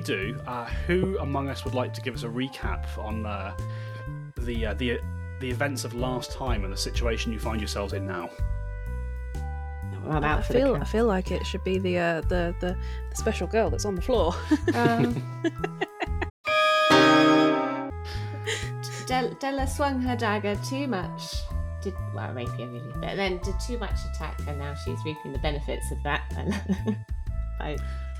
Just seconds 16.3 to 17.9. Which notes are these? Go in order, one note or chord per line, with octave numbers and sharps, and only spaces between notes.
D#5 G#6 D7
C3 D#3 C#4 D#4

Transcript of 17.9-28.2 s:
Del- Della swung her dagger too much. Did well, rapier really, but then did too much attack, and now she's reaping the benefits of that by